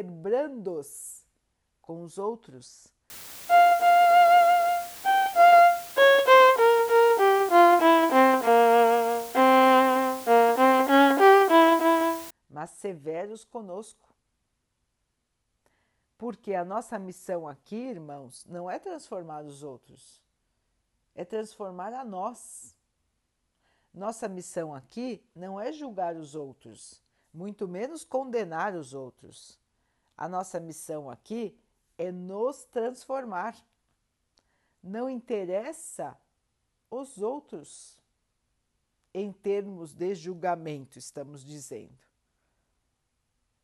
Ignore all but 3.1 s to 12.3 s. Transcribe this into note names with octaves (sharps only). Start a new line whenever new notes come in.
F5
F5
G5
F5
C#5
C5
A#4
A#4
G4
F4
E4
C4
A#3
C4
A#3
C4
C#4
G4
E4
E4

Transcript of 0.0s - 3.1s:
brandos com os outros,